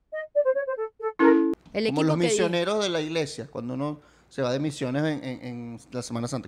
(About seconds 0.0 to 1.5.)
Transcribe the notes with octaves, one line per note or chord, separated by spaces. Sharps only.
D#5
D5
C5
C#5
C5
A4
A4
C#4 E4 A4 A#4